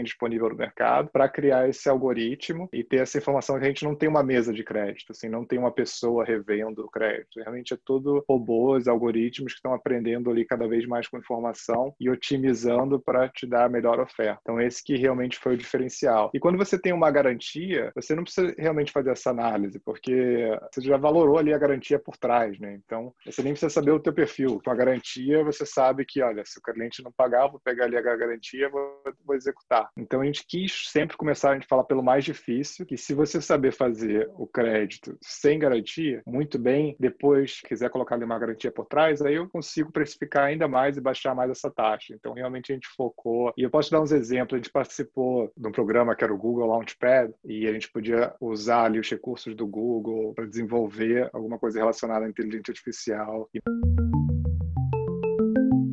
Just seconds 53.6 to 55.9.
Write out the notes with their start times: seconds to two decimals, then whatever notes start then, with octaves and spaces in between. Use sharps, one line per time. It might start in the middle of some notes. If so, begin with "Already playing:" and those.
53.67 A#3
53.83 E2
53.98 A#3
54.13 D3
54.29 E2
54.45 E2
54.61 E2
54.77 C3
54.93 A4
55.08 F3
55.23 A4
55.39 A3
55.56 C4
55.72 C3